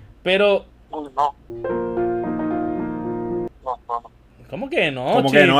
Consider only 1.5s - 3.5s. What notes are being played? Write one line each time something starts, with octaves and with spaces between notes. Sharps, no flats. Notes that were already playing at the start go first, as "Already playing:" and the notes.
Already playing: A#2
C5
F3 A#3 A#4
A#2 F4
F3 A#3 D#4
D#4
A#2 F4
F3 A#3
A#2
F3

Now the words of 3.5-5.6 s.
no. no. cómo que no ¿Cómo que no?